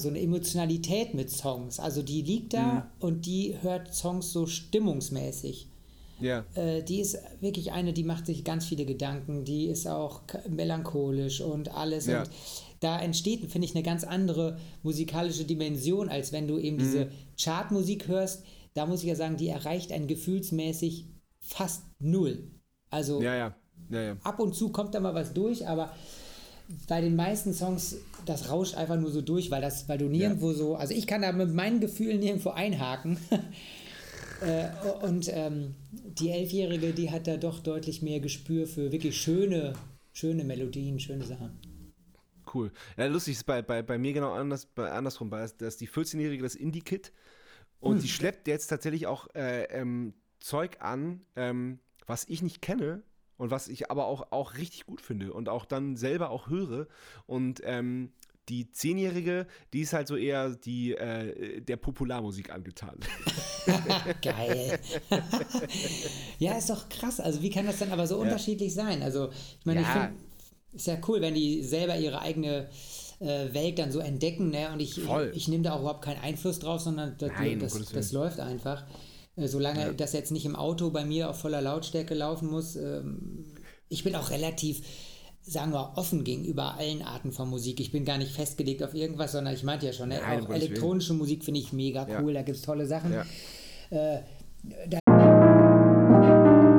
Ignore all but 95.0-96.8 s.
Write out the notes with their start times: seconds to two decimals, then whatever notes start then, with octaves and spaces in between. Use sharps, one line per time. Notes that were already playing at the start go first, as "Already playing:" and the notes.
95.07 A#2 F3 G#3
95.24 D#4
95.42 E4
95.59 D#4
96.10 A#2 G3 D#4
96.28 D#4
96.45 D4
96.62 D#4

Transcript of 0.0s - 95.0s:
so eine Emotionalität mit Songs. Also die liegt da Mhm. und die hört Songs so stimmungsmäßig. Ja. Äh, die ist wirklich eine, die macht sich ganz viele Gedanken, die ist auch melancholisch und alles. Ja. Und da entsteht, finde ich, eine ganz andere musikalische Dimension, als wenn du eben Mhm. diese Chartmusik hörst. Da muss ich ja sagen, die erreicht einen gefühlsmäßig fast null. Also Ja, ja. Ja, ja. ab und zu kommt da mal was durch, aber bei den meisten Songs, das rauscht einfach nur so durch, weil, das, weil du nirgendwo so, also ich kann da mit meinen Gefühlen nirgendwo einhaken. äh, und ähm, die Elfjährige, die hat da doch deutlich mehr Gespür für wirklich schöne, schöne Melodien, schöne Sachen. Cool. Ja, lustig ist bei, bei, bei mir genau anders, bei, andersrum. Bei, da ist die 14-Jährige das Indie-Kit und die schleppt jetzt tatsächlich auch äh, ähm, Zeug an, ähm, was ich nicht kenne und was ich aber auch, auch richtig gut finde und auch dann selber auch höre. Und ähm, die Zehnjährige, die ist halt so eher die äh, der Popularmusik angetan. Geil. ja, ist doch krass. Also wie kann das dann aber so unterschiedlich sein? Also ich meine, ich Ja. finde, ist ja cool, wenn die selber ihre eigene äh, Welt dann so entdecken. Ne? Und ich, Voll. ich, ich nehme da auch überhaupt keinen Einfluss drauf, sondern das, Nein, das, das läuft einfach. Äh, solange das jetzt nicht im Auto bei mir auf voller Lautstärke laufen muss. Ähm, ich bin auch relativ sagen wir, offen gegenüber allen Arten von Musik. Ich bin gar nicht festgelegt auf irgendwas, sondern ich meinte ja schon, ne? Nein, auch Gottes Willen. elektronische Musik finde ich mega Ja. cool, da gibt es tolle Sachen. Ja. Äh, da